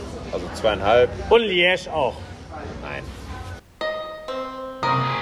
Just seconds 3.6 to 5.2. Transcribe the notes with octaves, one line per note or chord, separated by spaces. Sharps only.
D#5
C4
F#1 C3 A#4 D#6
G4 G#4